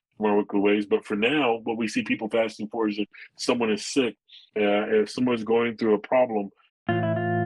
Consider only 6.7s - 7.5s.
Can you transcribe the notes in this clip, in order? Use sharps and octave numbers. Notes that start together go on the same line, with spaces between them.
A2 E3 F4
E4
F4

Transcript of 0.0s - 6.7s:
from our wicked ways. But for now, what we see people fasting for is if someone is sick, uh, if someone's going through a problem,